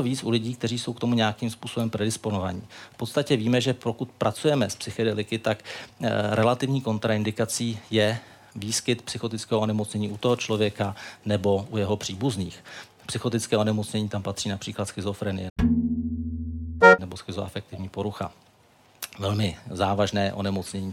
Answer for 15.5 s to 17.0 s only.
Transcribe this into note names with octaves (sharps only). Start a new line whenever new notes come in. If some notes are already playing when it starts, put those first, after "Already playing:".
E2 A#3
F#3 A#4